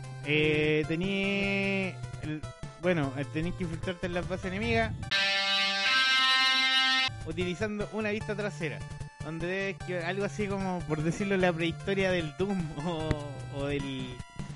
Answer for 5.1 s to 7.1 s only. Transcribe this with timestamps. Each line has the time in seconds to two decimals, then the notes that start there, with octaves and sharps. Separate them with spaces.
5.12 G3
5.86 C4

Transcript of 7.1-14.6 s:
utilizando una vista trasera. Donde que algo así como, por decirlo, la prehistoria del Doom o, o del,